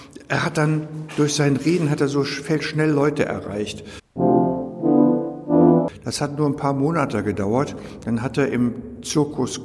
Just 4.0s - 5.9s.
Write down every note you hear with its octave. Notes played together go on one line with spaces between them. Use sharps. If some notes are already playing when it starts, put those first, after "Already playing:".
D2 C3 F3 A3
D3 F3 B3 E4
F2 E3 B3 D4 F4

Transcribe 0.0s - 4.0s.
Er hat dann, durch sein Reden hat er so schnell Leute erreicht.